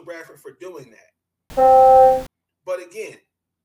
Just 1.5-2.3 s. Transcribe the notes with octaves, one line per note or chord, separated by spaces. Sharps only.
C4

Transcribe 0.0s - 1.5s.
Bradford for doing that.